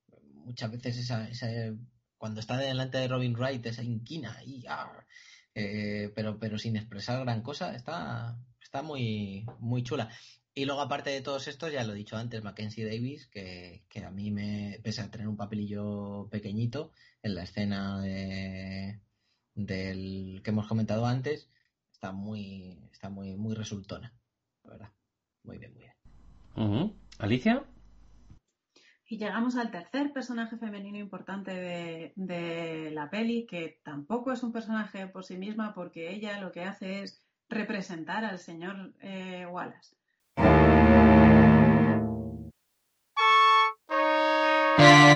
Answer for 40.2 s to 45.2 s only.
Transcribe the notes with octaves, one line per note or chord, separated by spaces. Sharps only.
D#2 A2
A4 A5 C#6
D#4 C#5
D3 F4 D5 B6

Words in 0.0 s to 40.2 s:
muchas veces esa, esa cuando está delante de Robin Wright, esa inquina, y, eh, pero, pero sin expresar gran cosa, está, está muy, muy chula. Y luego, aparte de todos estos, ya lo he dicho antes, Mackenzie Davis, que, que, a mí me, pese a tener un papelillo pequeñito en la escena de, del que hemos comentado antes, está muy, está muy, muy resultona, la verdad. Muy bien, muy bien. ¿Alicia? Y llegamos al tercer personaje femenino importante de, la peli, que tampoco es un personaje por sí misma, porque ella lo que hace es representar al señor eh, Wallace.